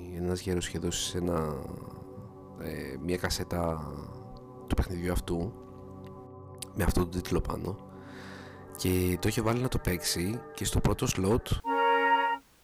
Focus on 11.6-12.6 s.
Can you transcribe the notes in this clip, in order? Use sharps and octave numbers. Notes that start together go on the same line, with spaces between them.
C#4 A#4 A#5